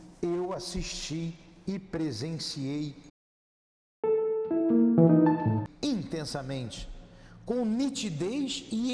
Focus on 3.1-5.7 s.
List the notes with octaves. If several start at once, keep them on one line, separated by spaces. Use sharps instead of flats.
A4
E4
A#3
E3
D#4
A5
A2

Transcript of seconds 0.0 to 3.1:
eu assisti e presenciei